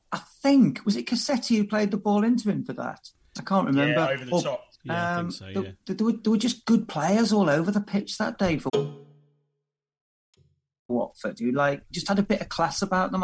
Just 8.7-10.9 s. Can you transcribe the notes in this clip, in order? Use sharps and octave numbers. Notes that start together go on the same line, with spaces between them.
D3 A#3 G#4 C5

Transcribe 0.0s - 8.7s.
I think was it Cassetti who played the ball into him for that. I can't remember. Yeah, over the Or- top. Yeah, I um, think so, there- yeah. there, there were, there were just good players all over the pitch that day for